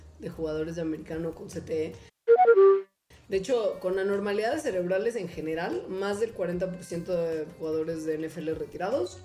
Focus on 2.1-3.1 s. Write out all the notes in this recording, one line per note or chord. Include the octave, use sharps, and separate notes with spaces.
A#4
F#5
A#4
G4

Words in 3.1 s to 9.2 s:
De hecho, con anormalidades cerebrales en general, más del 40% de jugadores de NFL retirados